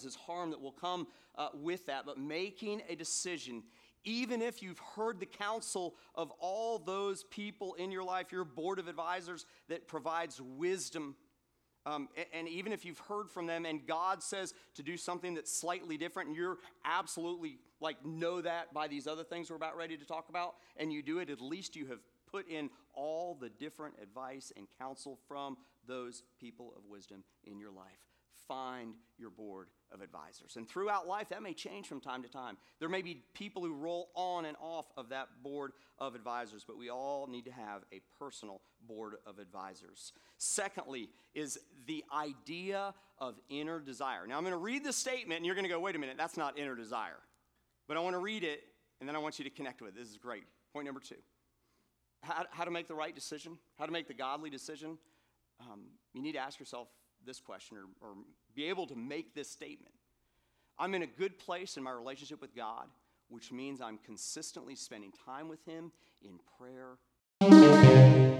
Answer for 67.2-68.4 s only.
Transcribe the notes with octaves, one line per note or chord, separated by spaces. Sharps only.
G3
D#4
D3
D#4
C3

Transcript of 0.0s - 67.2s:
is harm that will come uh, with that. But making a decision, even if you've heard the counsel of all those people in your life, your board of advisors that provides wisdom, um, and, and even if you've heard from them and God says to do something that's slightly different, and you're absolutely like know that by these other things we're about ready to talk about, and you do it, at least you have put in all the different advice and counsel from those people of wisdom in your life find your board of advisors. And throughout life, that may change from time to time. There may be people who roll on and off of that board of advisors, but we all need to have a personal board of advisors. Secondly, is the idea of inner desire. Now, I'm going to read the statement, and you're going to go, wait a minute, that's not inner desire. But I want to read it, and then I want you to connect with it. This is great. Point number two how, how to make the right decision, how to make the godly decision. Um, you need to ask yourself this question or, or be able to make this statement I'm in a good place in my relationship with God, which means I'm consistently spending time with Him in prayer